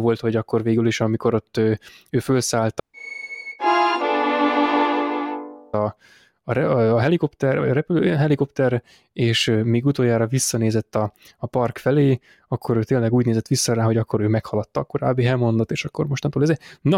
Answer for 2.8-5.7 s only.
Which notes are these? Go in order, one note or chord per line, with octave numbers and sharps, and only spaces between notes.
C#7
E4 F4 G#4 G#5 F6
B3 D4 F4 G#4 A4